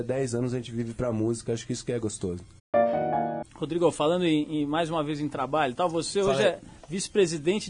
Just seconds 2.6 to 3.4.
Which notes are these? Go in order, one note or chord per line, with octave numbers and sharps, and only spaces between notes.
A#3 D5 F5
D#3 D#5 F#5
A#3 F5 G#5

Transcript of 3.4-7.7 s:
Rodrigo, falando em, em- mais uma vez em trabalho, tal, você hoje é vice-presidente